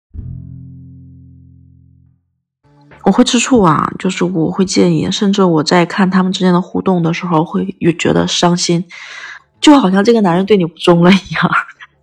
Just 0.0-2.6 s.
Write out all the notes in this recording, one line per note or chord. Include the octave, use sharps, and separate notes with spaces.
F2 C3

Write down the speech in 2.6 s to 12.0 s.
我会吃醋啊，就是我会介意，甚至我在看他们之间的互动的时候，会越觉得伤心，就好像这个男人对你不忠了一样。